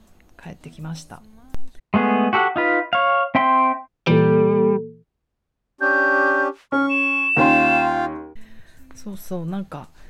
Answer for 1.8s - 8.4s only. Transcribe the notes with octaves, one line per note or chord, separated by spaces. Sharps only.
G#3 A3 B3 G#4
F#4 G4 A4 F#5
D#4 F4 B4
C#5 F5
C4 E5 G5 C6
A#2 E3 G3 A#3 A4
C#4 D4 G4 G6
C#4 C#6 F6
E7
D#2 C#4 F4 F5 G5 C6